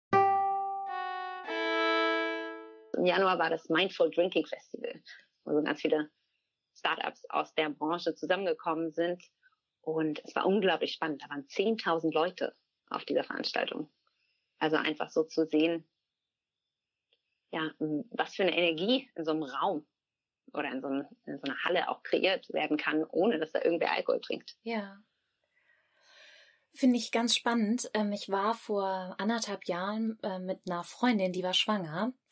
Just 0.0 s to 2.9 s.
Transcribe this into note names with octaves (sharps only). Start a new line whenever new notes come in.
G4
F#4
E4 A4